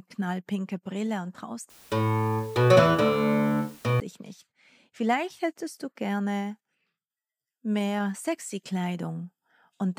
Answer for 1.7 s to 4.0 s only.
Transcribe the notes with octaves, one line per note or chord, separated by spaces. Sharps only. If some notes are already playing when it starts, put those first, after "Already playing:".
A2
B2
F#3
E2 E3
D2 D3
B2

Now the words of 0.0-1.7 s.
knallpinke Brille und traust